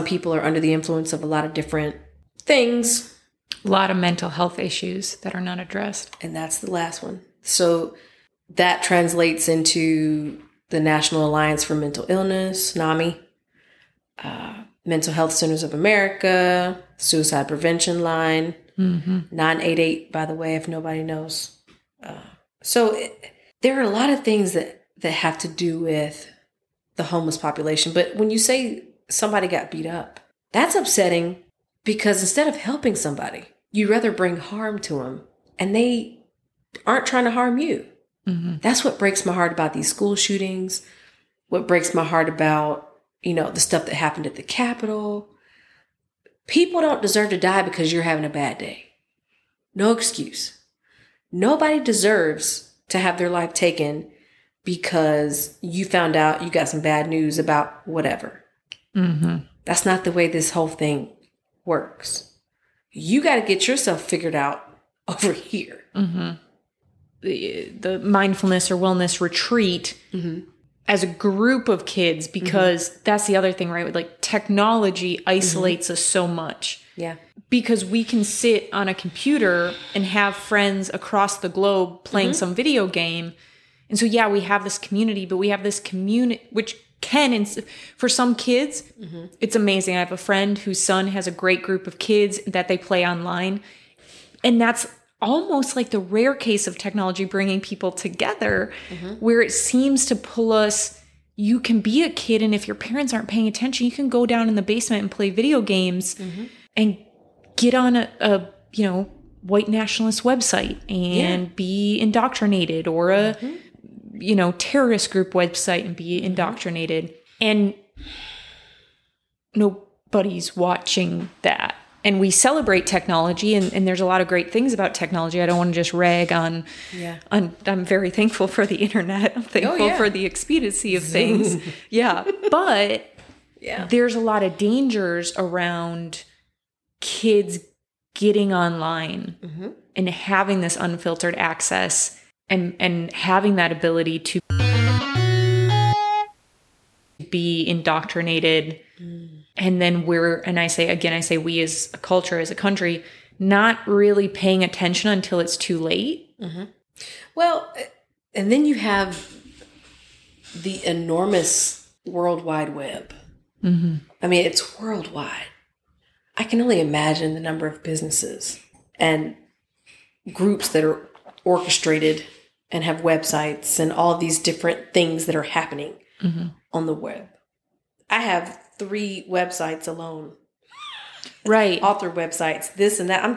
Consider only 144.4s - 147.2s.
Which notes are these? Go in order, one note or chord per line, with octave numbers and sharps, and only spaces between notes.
F#2
G#2 B3
A#3
B3
C#4
A#2 F#4
G#4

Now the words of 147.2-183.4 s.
be indoctrinated Mm. and then we're and i say again i say we as a culture as a country not really paying attention until it's too late mm-hmm. Well, and then you have the enormous World Wide Web. Mm-hmm. I mean, it's worldwide. I can only imagine the number of businesses and groups that are orchestrated and have websites and all these different things that are happening mm-hmm. on the web. I have three websites alone right author websites, this and that. I'm